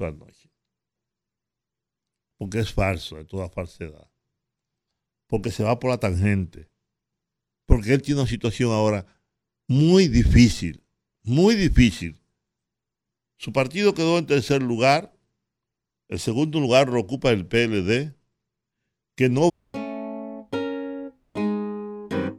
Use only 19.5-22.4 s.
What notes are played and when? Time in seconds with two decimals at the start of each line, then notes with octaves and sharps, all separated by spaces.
19.74 A3 C#4
20.53 C#4 A#4
21.35 G#3 D#4
22.11 F#2 D#3 G3 C4 B4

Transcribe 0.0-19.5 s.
anoche. Porque es falso, de toda falsedad porque se va por la tangente. Porque él tiene una situación ahora muy difícil, muy difícil. Su partido quedó en tercer lugar, el segundo lugar lo ocupa el PLD, que no